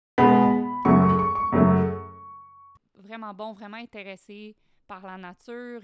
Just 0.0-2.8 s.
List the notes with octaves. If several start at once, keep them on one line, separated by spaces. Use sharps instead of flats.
B2 G#3 B3 B5
F#2 C#3 F#3 A3 C#6
C#6
C#6
C#6
F#2 C#3 F#3 A3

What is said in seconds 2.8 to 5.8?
vraiment bon, vraiment intéressé par la nature.